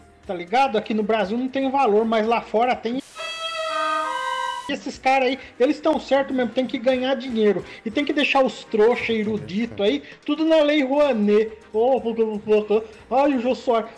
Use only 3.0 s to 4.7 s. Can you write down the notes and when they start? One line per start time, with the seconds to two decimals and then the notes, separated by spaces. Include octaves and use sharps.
3.17 E5
3.69 D#4
4.04 C5 B5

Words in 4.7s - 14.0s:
E esses caras aí, eles estão certo mesmo, tem que ganhar dinheiro. E tem que deixar os trouxa erudito aí, tudo na lei Rouanet. Oh, Ai, o Jô Soares.